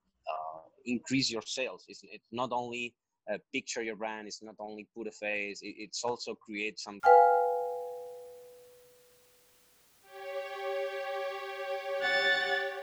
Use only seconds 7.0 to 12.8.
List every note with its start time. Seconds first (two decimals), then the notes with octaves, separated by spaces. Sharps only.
7.03 B4 F5 G5 G#5 F6
10.02 G4 C#5
12.02 F#5 A6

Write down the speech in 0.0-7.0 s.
uh, increase your sales. It's, it's not only uh, picture your brand it's not only put a face it, it's also create some